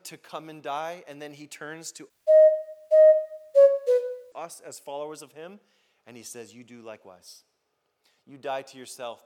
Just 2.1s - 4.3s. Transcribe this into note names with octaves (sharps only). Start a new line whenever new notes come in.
D#5
D#5
C#5
B4